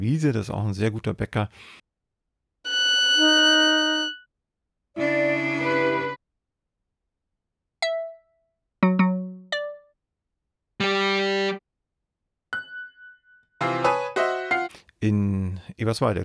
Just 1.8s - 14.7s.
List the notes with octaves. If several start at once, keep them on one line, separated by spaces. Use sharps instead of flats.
F#6
D#4
C#3 D4 E4 D5
G4 B4
E5
F#3
F#3
D5
G3 G4
F#6
C3 E3 F3 C4 F4
B4 C#5 G#5 A5 D#6
F#4 C5 D#5 E5 F#5
F4 F#5 F6 C7